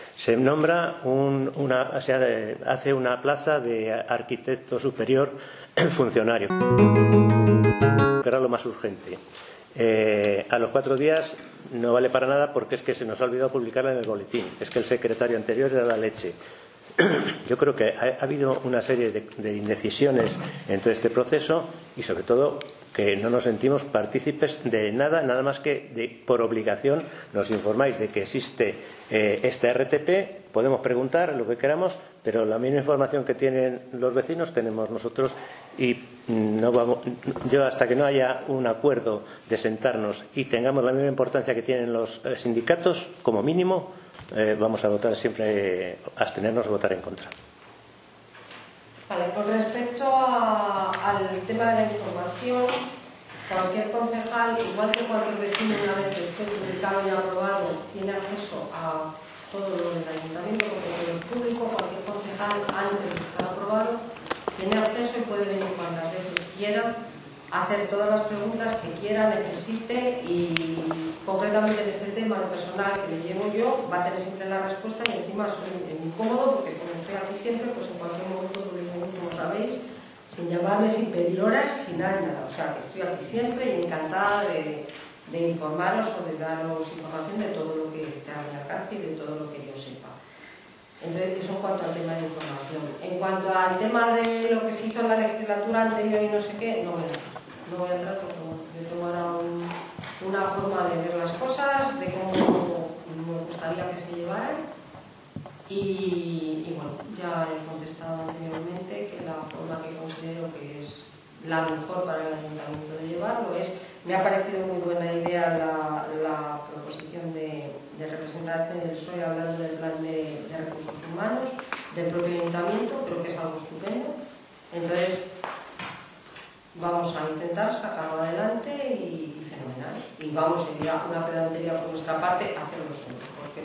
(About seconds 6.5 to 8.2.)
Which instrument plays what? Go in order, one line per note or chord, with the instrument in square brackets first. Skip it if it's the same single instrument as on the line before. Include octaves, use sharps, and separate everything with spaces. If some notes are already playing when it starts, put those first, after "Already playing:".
Already playing: [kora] F#3 F#4
B3
[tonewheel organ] B2
[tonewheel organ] A2 [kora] G#3
[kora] G#4
G#3
D#4
G#3
G#4
[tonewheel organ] A2 [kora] C#3
[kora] C#4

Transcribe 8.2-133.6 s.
que era lo más urgente. Eh, a los cuatro días no vale para nada porque es que se nos ha olvidado publicarla en el boletín. Es que el secretario anterior era la leche. Yo creo que ha, ha habido una serie de, de indecisiones en todo este proceso y, sobre todo, que no nos sentimos partícipes de nada, nada más que de, por obligación nos informáis de que existe eh, este RTP, podemos preguntar lo que queramos, pero la misma información que tienen los vecinos tenemos nosotros y no vamos, yo hasta que no haya un acuerdo de sentarnos y tengamos la misma importancia que tienen los eh, sindicatos, como mínimo, eh, vamos a votar siempre, eh, abstenernos o votar en contra. Vale, con respecto a- al tema de la información, cualquier concejal, igual que cualquier vecino, una vez que esté publicado y aprobado, tiene acceso a todo lo del ayuntamiento, porque es público, cualquier concejal, antes de estar aprobado, tiene acceso y puede venir cuantas veces quiera, hacer todas las preguntas que quiera, necesite y concretamente en este tema de personal que le llevo yo, va a tener siempre la respuesta y encima soy muy cómodo porque como estoy aquí siempre, pues en cualquier momento lo digo, como sabéis, sin llamarme, sin pedir horas, sin nada. O sea, que estoy aquí siempre y encantada de, de informaros o de daros información de todo lo que esté a mi alcance y de todo lo que yo sepa. Entonces, eso en cuanto al tema de información. En cuanto al tema de lo que se hizo en la legislatura anterior y no sé qué, no voy a. No voy a entrar porque yo tengo ahora un- una forma de ver las cosas, de cómo me gustaría que se llevaran. Y, y bueno, ya he contestado anteriormente que la forma que considero que es la mejor para el ayuntamiento de llevarlo es, me ha parecido muy buena idea la, proposición de, de representante del PSOE hablando del plan de, de recursos humanos del propio ayuntamiento, creo que es algo estupendo. Entonces, vamos a intentar sacarlo adelante y, y fenomenal. Y vamos, sería una pedantería por nuestra parte hacerlo solo, porque